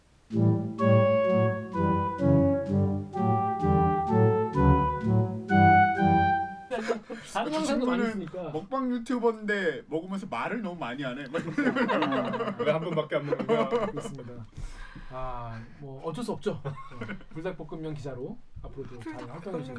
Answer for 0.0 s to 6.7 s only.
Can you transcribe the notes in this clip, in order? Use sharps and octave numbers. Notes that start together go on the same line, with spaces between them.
A2 E3 G3
A2 G3 C#5
F#3
A2
F#2 E3 G3 B4
F#2 C#3 E3 C#4
G2 D3 G3
A2 F#3 G4
E2 D3 G3 G4
A2 F#3 A4
D2 C#3 F#3 B4
A2 F#3
G2 E3 G3 F#5
F#2 E3 G3 G5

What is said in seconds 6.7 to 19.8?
다른 그 영상도 많이 있으니까 먹방 유튜버인데 먹으면서 말을 너무 많이 하네. 막 이러면서 왜한 번밖에 안 먹는 거야? 그렇습니다 아뭐 어쩔 수 없죠 어, 불닭볶음면 기자로 앞으로도 잘 활동해 주시기